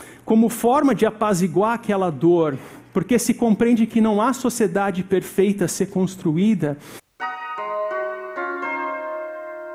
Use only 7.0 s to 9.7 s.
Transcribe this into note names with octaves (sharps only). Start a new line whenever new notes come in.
F#5 A#5 D#6
G#3
F#4
C#4 F4
D#4 C5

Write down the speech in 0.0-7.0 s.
como forma de apaziguar aquela dor, porque se compreende que não há sociedade perfeita a ser construída,